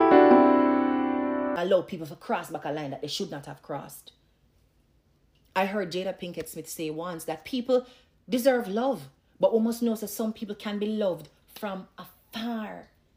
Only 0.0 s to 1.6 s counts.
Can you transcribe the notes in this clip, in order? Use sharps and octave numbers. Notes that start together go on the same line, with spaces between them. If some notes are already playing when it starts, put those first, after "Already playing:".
Already playing: E4 F#4 G4 A4
D4 F#4
C4 E4